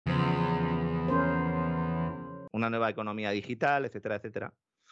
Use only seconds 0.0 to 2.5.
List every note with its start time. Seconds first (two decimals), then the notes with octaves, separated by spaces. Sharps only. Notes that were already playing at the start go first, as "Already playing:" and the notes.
0.07 E2 C#3 F3 C5
1.08 C#4 A#4 C5